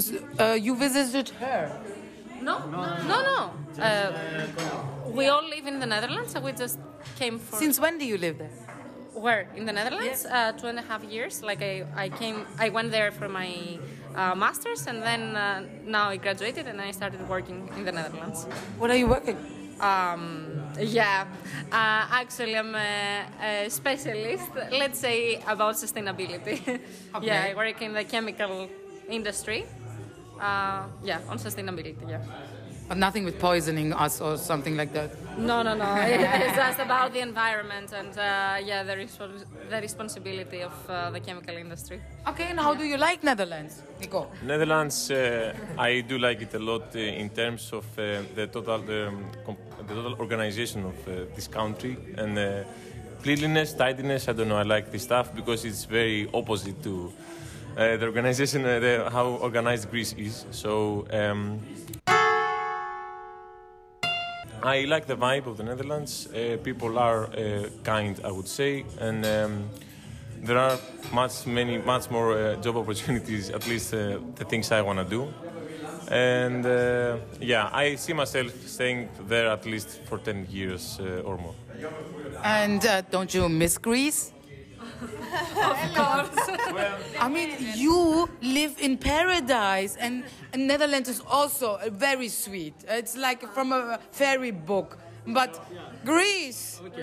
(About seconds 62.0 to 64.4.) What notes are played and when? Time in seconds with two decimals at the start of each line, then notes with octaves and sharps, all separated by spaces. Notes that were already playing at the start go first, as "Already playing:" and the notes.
62.07 F#4 G#4 A4
64.03 F5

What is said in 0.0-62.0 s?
Uh, you visited her. No, no, no. Uh, we all live in the Netherlands, so we just came for. Since when do you live there? Where in the Netherlands? Uh, two and a half years. Like I, I came, I went there for my uh, masters, and then uh, now I graduated and I started working in the Netherlands. What are you working? Um, yeah, uh, actually, I'm a, a specialist. Let's say about sustainability. okay. yeah, I work in the chemical industry. Uh, yeah, on sustainability. Yeah. But nothing with poisoning us or something like that. No, no, no. it's just about the environment and uh, yeah, the, respons- the responsibility of uh, the chemical industry. Okay, and how do you like Netherlands, Nico? Netherlands, uh, I do like it a lot uh, in terms of uh, the total the, um, comp- the total organization of uh, this country and uh, cleanliness, tidiness. I don't know. I like this stuff because it's very opposite to uh, the organization, uh, the, how organized Greece is. So. Um,